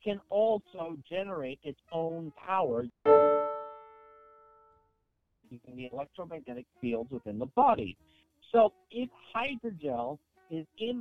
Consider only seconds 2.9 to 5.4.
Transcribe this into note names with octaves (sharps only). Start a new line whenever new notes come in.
D4 A4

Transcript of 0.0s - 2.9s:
can also generate its own power